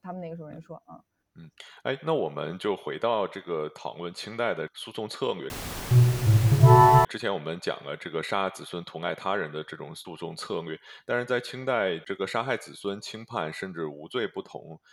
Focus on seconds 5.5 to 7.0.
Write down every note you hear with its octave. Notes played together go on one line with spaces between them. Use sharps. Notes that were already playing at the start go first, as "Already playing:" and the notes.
B2
A2
C#3
B2 F#4 A4 E5 B5